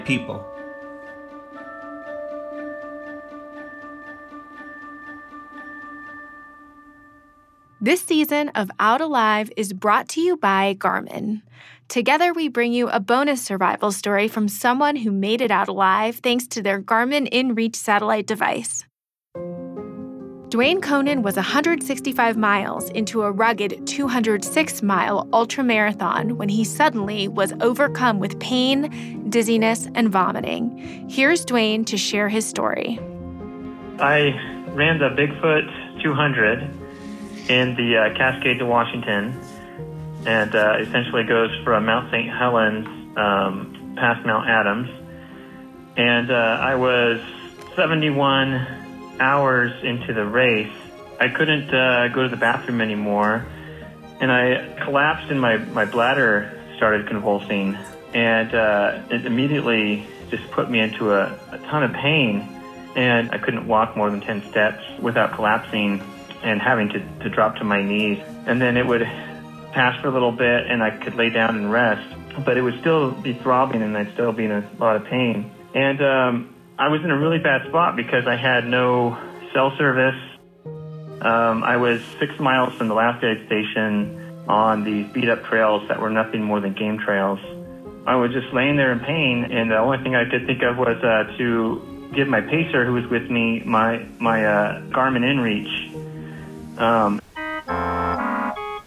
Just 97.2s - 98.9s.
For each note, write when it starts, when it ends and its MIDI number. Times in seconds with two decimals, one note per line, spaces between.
97.36 97.58 63
97.36 97.58 75
97.36 97.58 83
97.68 98.14 40
97.68 98.14 53
97.68 98.14 60
97.68 98.14 69
97.68 98.14 92
98.17 98.49 56
98.17 98.49 58
98.17 98.49 59
98.17 98.49 61
98.56 98.77 68
98.56 98.77 85